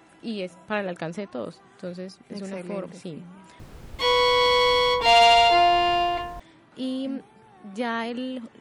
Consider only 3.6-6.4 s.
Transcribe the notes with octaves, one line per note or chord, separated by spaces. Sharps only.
B4 C#6
A#4 F5
F4